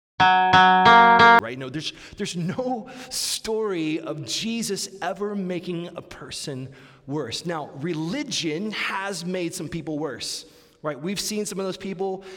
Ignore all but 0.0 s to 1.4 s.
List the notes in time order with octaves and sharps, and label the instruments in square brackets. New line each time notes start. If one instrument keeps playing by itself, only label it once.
[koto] F#3
F#3
A#3
A#3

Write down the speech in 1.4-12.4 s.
right? No, there's, there's no story of Jesus ever making a person worse. Now, religion has made some people worse, right? We've seen some of those people.